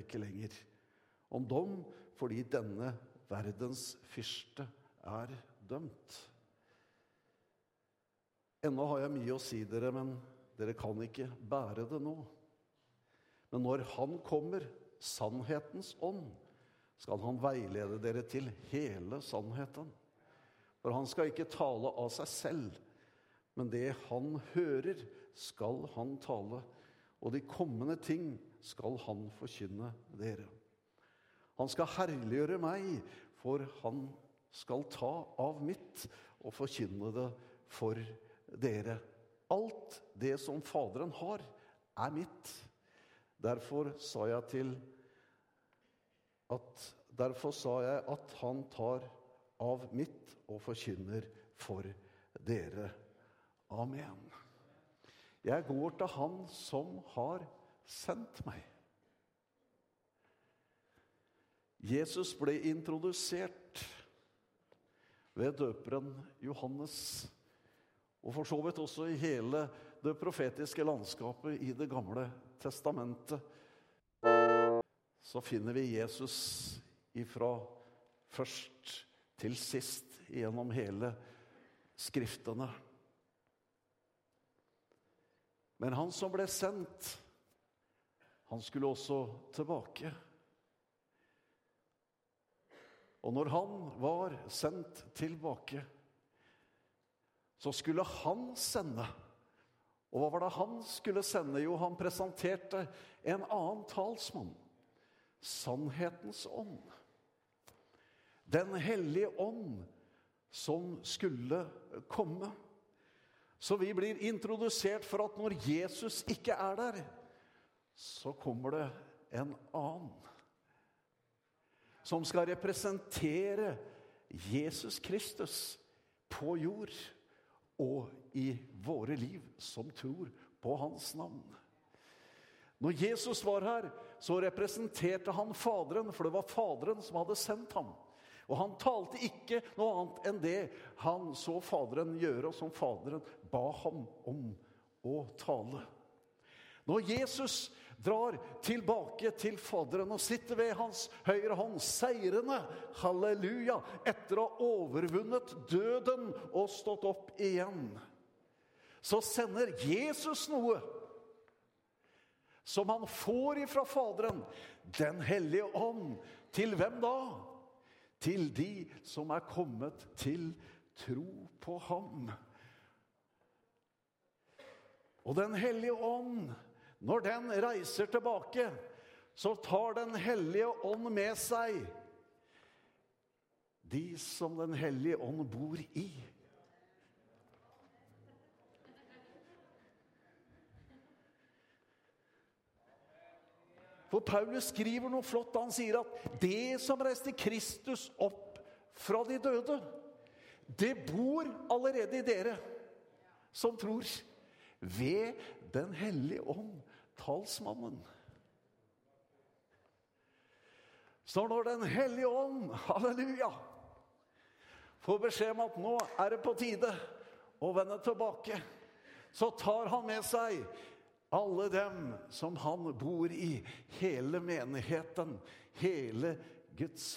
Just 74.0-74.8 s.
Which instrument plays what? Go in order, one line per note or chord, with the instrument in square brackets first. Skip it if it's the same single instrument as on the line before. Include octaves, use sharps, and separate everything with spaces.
[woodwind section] A#2 [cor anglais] A4
[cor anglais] A4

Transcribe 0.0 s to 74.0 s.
ikke lenger. Om dom fordi denne verdens fyrste er dømt. Ennå har jeg mye å si dere, men dere kan ikke bære det nå. Men når Han kommer, sannhetens ånd, skal han veilede dere til hele sannheten. For han skal ikke tale av seg selv, men det han hører, skal han tale. og de kommende ting skal han forkynne dere. Han skal herliggjøre meg, for han skal ta av mitt og forkynne det for dere. Alt det som Faderen har, er mitt. Derfor sa jeg til at Derfor sa jeg at han tar av mitt og forkynner for dere. Amen. Jeg går til Han som har sendt meg. Jesus ble introdusert ved døperen Johannes. Og for så vidt også i hele det profetiske landskapet i Det gamle testamentet